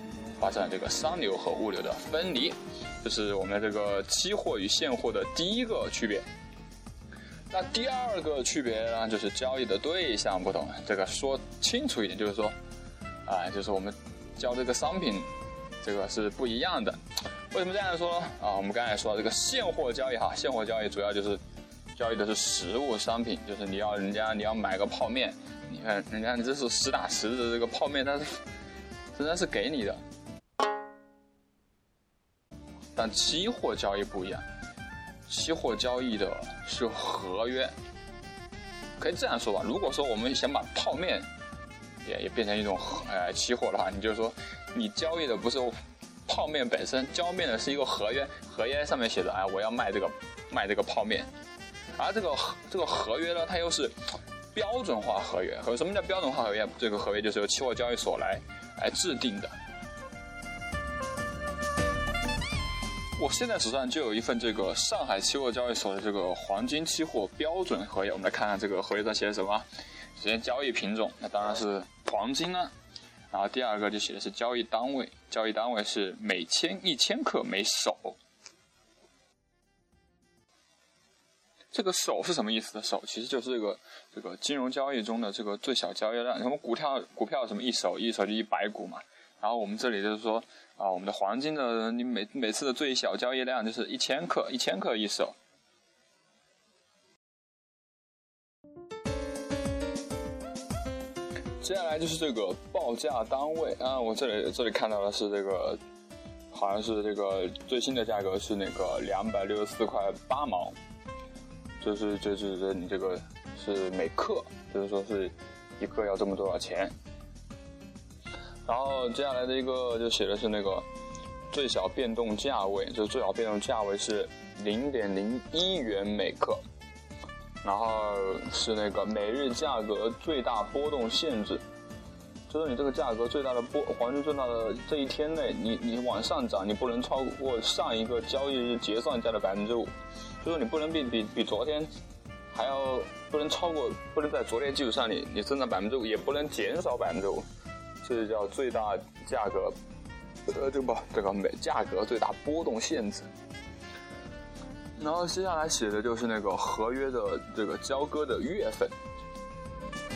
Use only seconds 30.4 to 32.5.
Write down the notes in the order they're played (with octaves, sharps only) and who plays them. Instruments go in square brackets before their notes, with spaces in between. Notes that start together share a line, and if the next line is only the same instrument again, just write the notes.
[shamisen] G#3 C#4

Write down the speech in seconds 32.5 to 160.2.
但期货交易不一样，期货交易的是合约。可以这样说吧，如果说我们想把泡面也也变成一种呃期货的话，你就说你交易的不是。泡面本身交面的是一个合约，合约上面写着，哎，我要卖这个，卖这个泡面，而这个这个合约呢，它又是标准化合约。和什么叫标准化合约？这个合约就是由期货交易所来来制定的。我现在手上就有一份这个上海期货交易所的这个黄金期货标准合约，我们来看看这个合约上写的什么。首先，交易品种，那当然是黄金了。然后第二个就写的是交易单位，交易单位是每千一千克每手。这个手是什么意思的？手其实就是这个这个金融交易中的这个最小交易量。什么股票股票什么一手一手就一百股嘛。然后我们这里就是说啊，我们的黄金的你每每次的最小交易量就是一千克，一千克一手。接下来就是这个报价单位啊，我这里这里看到的是这个，好像是这个最新的价格是那个两百六十四块八毛，就是就是你这个是每克，就是说是一克要这么多少钱。然后接下来的一个就写的是那个最小变动价位，就是最小变动价位是零点零一元每克，然后是那个每日价格最大波动限制。就是你这个价格最大的波，黄金最大的这一天内，你你往上涨，你不能超过上一个交易日结算价的百分之五，就是你不能比比比昨天还要不能超过，不能在昨天基础上你你增长百分之五，也不能减少百分之五，这叫最大价格，呃，这个不这个每价格最大波动限制。然后接下来写的就是那个合约的这个交割的月份。